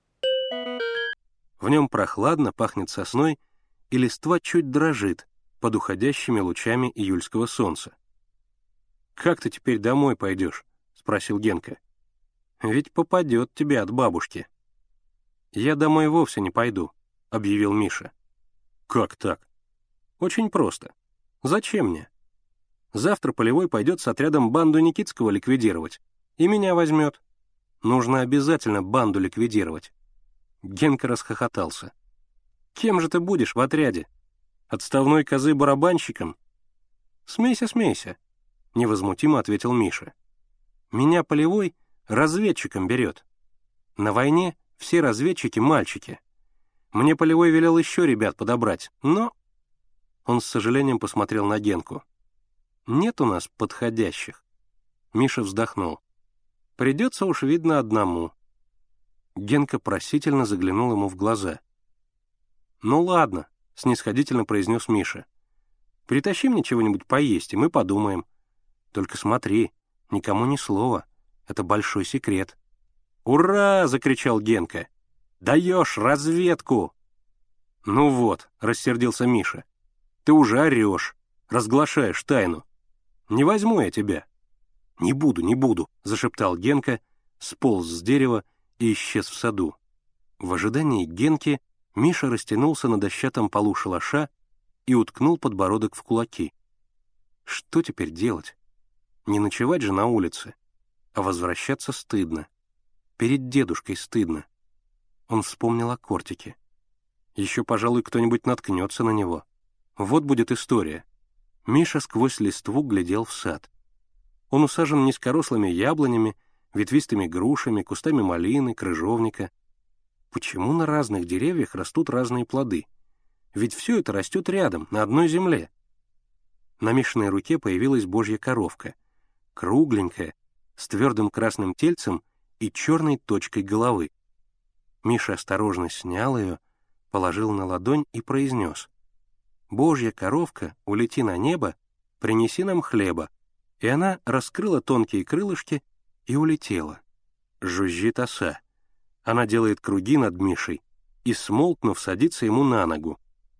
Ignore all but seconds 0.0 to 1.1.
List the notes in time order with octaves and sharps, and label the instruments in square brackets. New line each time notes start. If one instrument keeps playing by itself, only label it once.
[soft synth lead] C5 [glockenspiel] F#7
[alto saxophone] B3 [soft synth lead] E5
[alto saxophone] B3
[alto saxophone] A#4 [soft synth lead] G6
[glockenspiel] G#6 G7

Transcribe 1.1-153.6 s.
В нем прохладно, пахнет сосной, и листва чуть дрожит под уходящими лучами июльского солнца. «Как ты теперь домой пойдешь?»— спросил Генка. «Ведь попадет тебе от бабушки». «Я домой вовсе не пойду»,— объявил Миша. «Как так?» «Очень просто. Зачем мне? Завтра Полевой пойдет с отрядом банду Никитского ликвидировать, и меня возьмет. Нужно обязательно банду ликвидировать». Генка расхохотался. «Кем же ты будешь в отряде? Отставной козы барабанщиком?» «Смейся, смейся»,— невозмутимо ответил Миша. «Меня Полевой разведчиком берет. На войне все разведчики— мальчики. Мне Полевой велел еще ребят подобрать, но...» Он с сожалением посмотрел на Генку. «Нет у нас подходящих». Миша вздохнул. «Придется уж, видно, одному». Генка просительно заглянул ему в глаза. «Ну ладно»,— снисходительно произнес Миша. «Притащи мне чего-нибудь поесть, и мы подумаем. Только смотри, никому ни слова. Это большой секрет». «Ура!»— закричал Генка. «Даешь разведку!» «Ну вот»,— рассердился Миша. «Ты уже орешь, разглашаешь тайну. Не возьму я тебя». «Не буду, не буду»,— зашептал Генка, сполз с дерева и исчез в саду. В ожидании Генки Миша растянулся на дощатом полу шалаша и уткнул подбородок в кулаки. Что теперь делать? Не ночевать же на улице, а возвращаться стыдно. Перед дедушкой стыдно. Он вспомнил о кортике. Еще, пожалуй, кто-нибудь наткнется на него. Вот будет история. Миша сквозь листву глядел в сад. Он усажен низкорослыми яблонями, ветвистыми грушами, кустами малины, крыжовника. Почему на разных деревьях растут разные плоды? Ведь все это растет рядом, на одной земле. На Мишиной руке появилась божья коровка— кругленькая, с твердым красным тельцем и черной точкой головы. Миша осторожно снял ее, положил на ладонь и произнес. «Божья коровка, улети на небо, принеси нам хлеба». И она раскрыла тонкие крылышки и улетела. Жужжит оса. Она делает круги над Мишей и, смолкнув, садится ему на ногу.